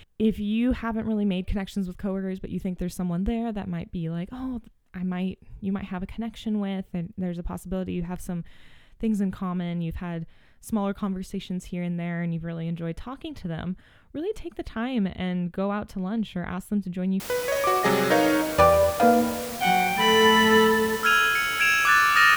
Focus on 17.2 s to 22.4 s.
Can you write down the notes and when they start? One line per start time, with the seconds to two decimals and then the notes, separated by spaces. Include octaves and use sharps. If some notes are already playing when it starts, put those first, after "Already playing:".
17.30 B4
17.48 C#5 D#5
17.64 F#4 D6
17.83 C3 F#3 G3 G#4 D#5 A#6
18.10 D#4 A#4 B4 C#5 D#5 F5
18.58 E2 G4 B4 D5
19.00 D#3 A#3 B4 F5
19.61 F#3 F#5 G5
19.98 A3 A4 B5
21.03 E6 F6 G#6 D#7 F7
21.35 C#7
21.60 G#6 D7 E7 F7
21.85 D6 F#6 A6
22.15 D#6 F6 A6 A#6 D#7 E7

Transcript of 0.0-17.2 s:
If you haven't really made connections with coworkers, but you think there's someone there that might be like, oh, I might, you might have a connection with, and there's a possibility you have some things in common, you've had smaller conversations here and there, and you've really enjoyed talking to them, really take the time and go out to lunch or ask them to join you